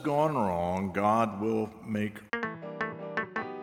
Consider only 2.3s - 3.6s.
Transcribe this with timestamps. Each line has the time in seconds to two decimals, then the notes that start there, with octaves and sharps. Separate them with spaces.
2.33 A#3
2.43 E3 A3
2.62 G3 A#3 D4
2.80 E3 A3
2.99 G3 A#3 D4
3.17 F#3 A3
3.36 A3 B3 D#4 G4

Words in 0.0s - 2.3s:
gone wrong, God will make